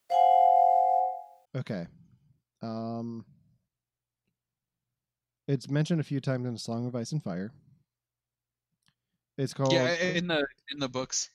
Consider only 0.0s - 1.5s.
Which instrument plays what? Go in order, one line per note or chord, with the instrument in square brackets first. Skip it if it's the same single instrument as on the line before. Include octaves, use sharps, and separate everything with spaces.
[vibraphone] C5 F#5 G#5 [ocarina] F5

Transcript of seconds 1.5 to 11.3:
Okay. Um, it's mentioned a few times in the Song of Ice and Fire. It's called Yeah, in the in the books.